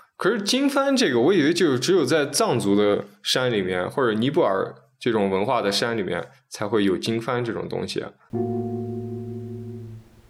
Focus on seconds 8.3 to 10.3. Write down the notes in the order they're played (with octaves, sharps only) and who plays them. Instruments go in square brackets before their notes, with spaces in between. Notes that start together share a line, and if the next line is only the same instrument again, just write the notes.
[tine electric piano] A2 [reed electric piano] A#3 F4 F#4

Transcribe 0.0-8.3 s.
可是经幡这个，我以为就只有在藏族的山里面，或者尼泊尔这种文化的山里面才会有经幡这种东西。